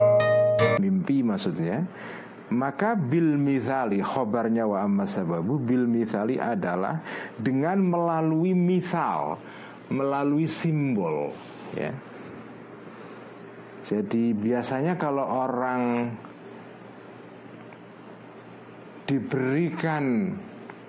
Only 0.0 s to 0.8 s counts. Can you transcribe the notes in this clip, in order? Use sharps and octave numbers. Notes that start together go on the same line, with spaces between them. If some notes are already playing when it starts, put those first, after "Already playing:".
Already playing: A#2 G#3
D#5
A#2 G3 D5